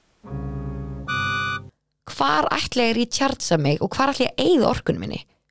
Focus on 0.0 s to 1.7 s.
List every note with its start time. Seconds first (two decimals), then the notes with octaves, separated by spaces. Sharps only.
0.24 C2 C#3
1.08 G1 C3 D6 D#6 F#6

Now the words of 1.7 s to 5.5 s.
hvar ætla ég að rechargea mig og hvar ætla ég að eigða orkunum minni?